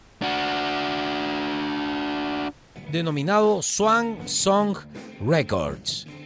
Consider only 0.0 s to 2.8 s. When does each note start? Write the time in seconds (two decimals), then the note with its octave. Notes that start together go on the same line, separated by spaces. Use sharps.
0.22 D4 F#4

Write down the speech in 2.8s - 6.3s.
denominado Swan Song Records.